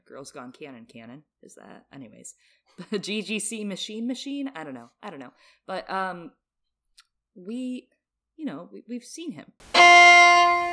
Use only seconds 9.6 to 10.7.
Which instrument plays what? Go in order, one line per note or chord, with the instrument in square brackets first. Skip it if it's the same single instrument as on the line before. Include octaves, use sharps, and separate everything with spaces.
[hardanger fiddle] F4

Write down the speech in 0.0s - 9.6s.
Girls Gone Canon, canon. Is that? Anyways. GGC Machine Machine? I don't know. I don't know. But, um, we, you know, we, we've seen him.